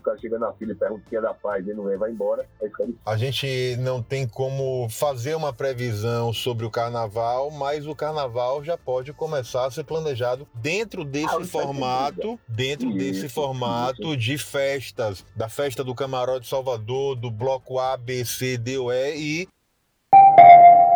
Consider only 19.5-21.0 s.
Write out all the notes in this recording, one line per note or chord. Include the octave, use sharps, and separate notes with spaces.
G5
F5